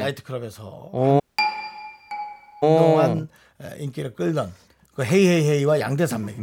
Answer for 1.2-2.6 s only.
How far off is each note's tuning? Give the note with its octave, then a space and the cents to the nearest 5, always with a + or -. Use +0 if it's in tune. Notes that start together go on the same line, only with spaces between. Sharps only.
G#5 +45
G#5 +5